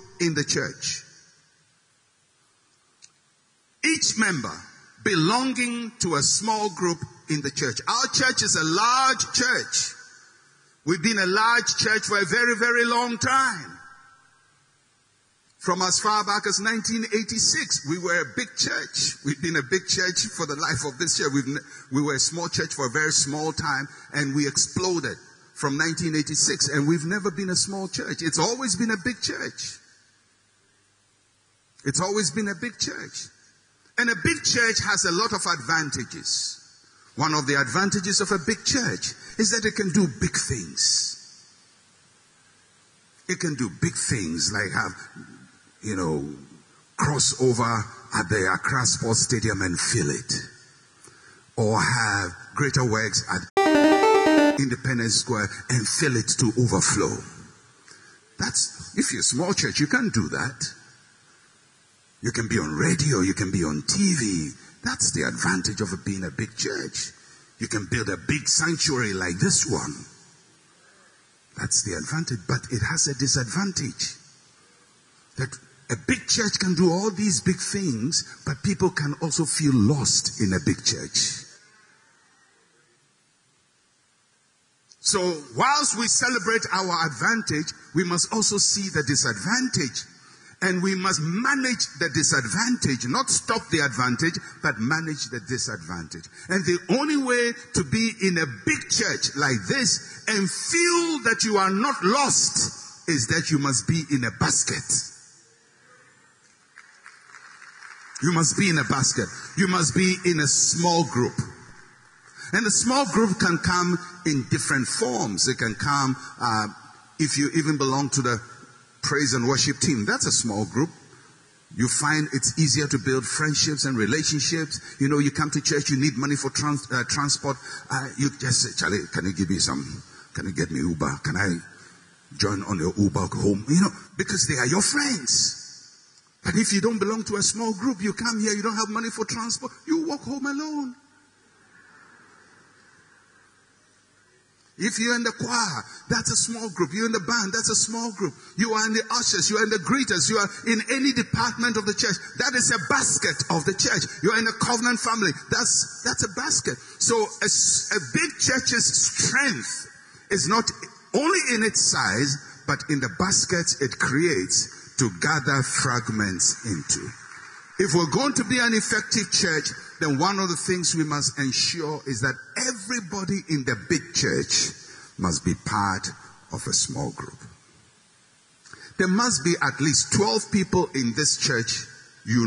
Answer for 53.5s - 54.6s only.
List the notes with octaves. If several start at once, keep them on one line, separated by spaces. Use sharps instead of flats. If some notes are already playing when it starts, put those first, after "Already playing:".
G4
D#4
D4
D#4
G4
A4
G4
D#4
D4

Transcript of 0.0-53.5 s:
in the church. Each member belonging to a small group in the church. Our church is a large church. We've been a large church for a very, very long time. From as far back as 1986, we were a big church. We've been a big church for the life of this year. We've, we were a small church for a very small time and we exploded from 1986 and we've never been a small church. It's always been a big church. It's always been a big church. And a big church has a lot of advantages. One of the advantages of a big church is that it can do big things. It can do big things like have, you know, cross over at the Accra Sports Stadium and fill it. Or have greater works at